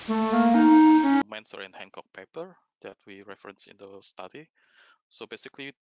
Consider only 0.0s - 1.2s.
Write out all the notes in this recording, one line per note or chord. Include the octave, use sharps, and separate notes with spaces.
A3
A#3
D#4
C#4